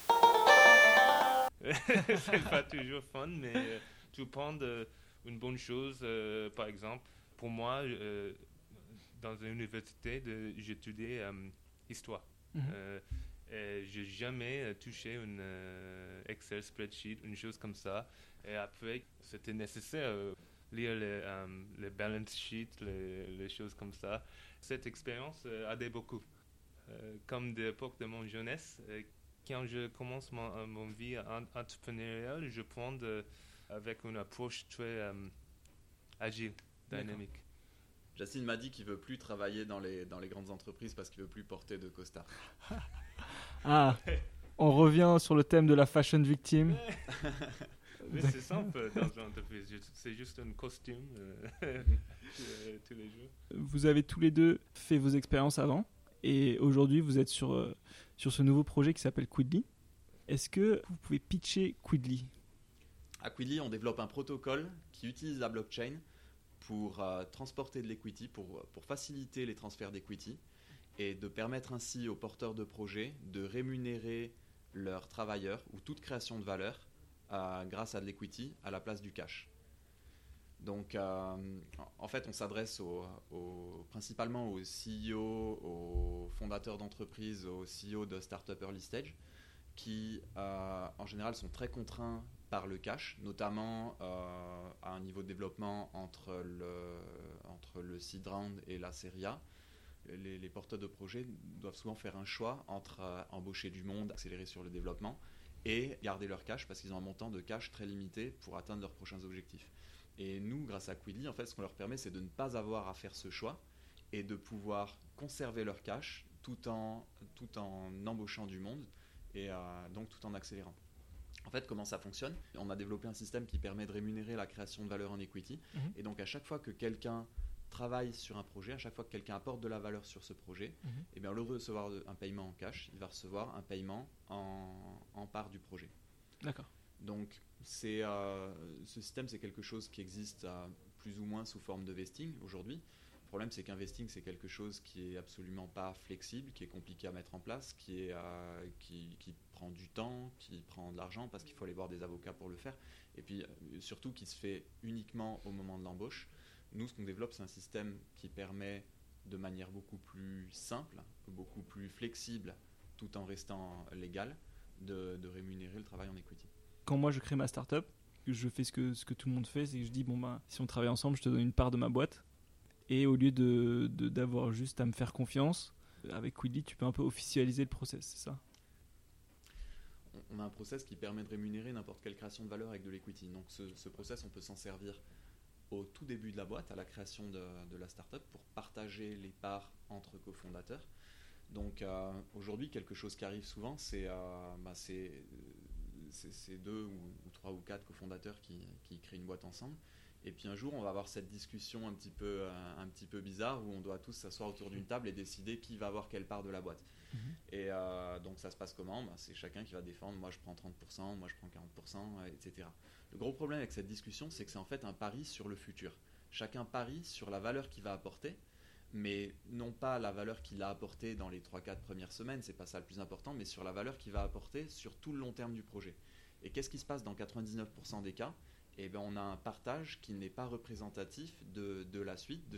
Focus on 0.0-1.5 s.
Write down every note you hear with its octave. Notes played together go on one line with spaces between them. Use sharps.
A#4
A#4
A4
C4 D5
C4
A#3
A3
C4
D4
C4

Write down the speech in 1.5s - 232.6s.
c'est pas toujours fun, mais tu prends une bonne chose. par exemple, pour moi, dans une université, j'étudiais histoire. Mhm. Euh, j'ai jamais euh, touché une euh, Excel spreadsheet, une chose comme ça. Et après, c'était nécessaire lire les, les, balance sheets, les, choses comme ça. Cette expérience a aidé beaucoup. comme de l'époque de mon jeunesse, quand je commence mon, mon vie entrepreneuriale, je prends avec une approche très agile, dynamique. Jacine m'a dit qu'il veut plus travailler dans les, dans les grandes entreprises parce qu'il veut plus porter de costard. ah, on revient sur le thème de la fashion victime. c'est simple dans une entreprise, c'est juste un costume euh, tous les jours. Vous avez tous les deux fait vos expériences avant et aujourd'hui vous êtes sur, euh, sur ce nouveau projet qui s'appelle Quidly. Est-ce que vous pouvez pitcher Quidly? À Quidly, on développe un protocole qui utilise la blockchain pour euh, transporter de l'equity, pour, pour faciliter les transferts d'equity et de permettre ainsi aux porteurs de projets de rémunérer leurs travailleurs ou toute création de valeur euh, grâce à de l'equity à la place du cash. Donc, euh, en fait, on s'adresse principalement aux CEO, aux fondateurs d'entreprises, aux CEO de start-up early stage, qui en général sont très contraints par le cash, notamment euh, à un niveau de développement entre le, entre le seed round et la série A. Les, porteurs de projets doivent souvent faire un choix entre euh, embaucher du monde, accélérer sur le développement et garder leur cash parce qu'ils ont un montant de cash très limité pour atteindre leurs prochains objectifs. Et nous, grâce à Quidly, en fait, ce qu'on leur permet, c'est de ne pas avoir à faire ce choix et de pouvoir conserver leur cash tout en, tout en embauchant du monde et euh, donc tout en accélérant. En fait, comment ça fonctionne On a développé un système qui permet de rémunérer la création de valeur en equity. Mhm. Et donc, à chaque fois que quelqu'un travaille sur un projet, à chaque fois que quelqu'un apporte de la valeur sur ce projet, mhm. eh bien, au lieu de recevoir un paiement en cash, il va recevoir un paiement en, part du projet. D'accord. Donc, c'est, euh, ce système, c'est quelque chose qui existe plus ou moins sous forme de vesting aujourd'hui. Le problème, c'est qu'investing, c'est quelque chose qui est absolument pas flexible, qui est compliqué à mettre en place, qui, est, euh, qui, prend du temps, qui prend de l'argent parce qu'il faut aller voir des avocats pour le faire, et puis euh, surtout qui se fait uniquement au moment de l'embauche. Nous, ce qu'on développe, c'est un système qui permet de manière beaucoup plus simple, beaucoup plus flexible, tout en restant légal, de, rémunérer le travail en equity. Quand moi je crée ma startup, je fais ce que, tout le monde fait, c'est que je dis bon bah si on travaille ensemble, je te donne une part de ma boîte et au lieu de, d'avoir juste à me faire confiance, avec Quidly, tu peux un peu officialiser le process, c'est ça? On a un process qui permet de rémunérer n'importe quelle création de valeur avec de l'equity. Donc ce, ce, process, on peut s'en servir au tout début de la boîte, à la création de, la startup, pour partager les parts entre cofondateurs. Donc euh, aujourd'hui, quelque chose qui arrive souvent, c'est, euh, bah, c'est, deux ou, ou, trois ou quatre cofondateurs qui, qui créent une boîte ensemble et puis un jour, on va avoir cette discussion un petit peu, euh, un petit peu bizarre où on doit tous s'asseoir autour d'une table et décider qui va avoir quelle part de la boîte. Mhm. Et euh, donc ça se passe comment? Bah, C'est chacun qui va défendre, moi je prends 30%, moi je prends 40%, etc. Le gros problème avec cette discussion, c'est que c'est en fait un pari sur le futur. Chacun parie sur la valeur qu'il va apporter, mais non pas la valeur qu'il a apportée dans les 3-4 premières semaines, c'est pas ça le plus important, mais sur la valeur qu'il va apporter sur tout le long terme du projet. Et qu'est-ce qui se passe dans 99% des cas? Eh bien, on a un partage qui n'est pas représentatif de, de, la suite, de